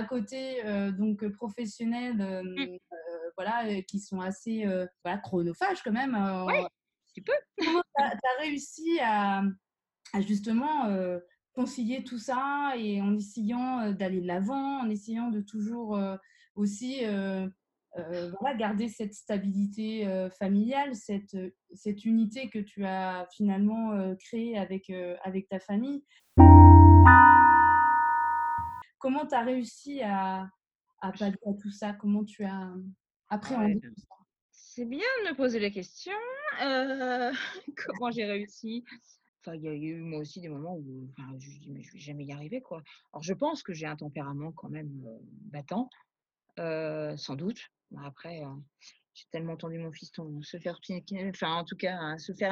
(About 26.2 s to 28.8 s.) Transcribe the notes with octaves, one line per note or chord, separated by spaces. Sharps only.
F2 C4 D4 E4 G5 A#5
A#5 B5 D#6 F#6 A6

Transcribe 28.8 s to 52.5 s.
Comment tu as réussi à, à pallier à tout ça? Comment tu as appréhendé tout ça? C'est bien de me poser la question. comment j'ai réussi? Enfin, il y a eu moi aussi des moments où je me dis mais je vais jamais y arriver quoi. Alors je pense que j'ai un tempérament quand même battant, sans doute. Après, j'ai tellement entendu mon fiston se faire, enfin en tout cas hein, se faire